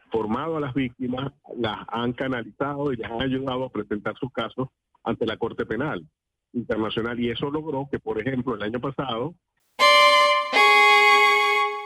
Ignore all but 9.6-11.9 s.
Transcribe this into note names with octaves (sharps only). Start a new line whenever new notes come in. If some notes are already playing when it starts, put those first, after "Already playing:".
D5 C6
G#4 C#6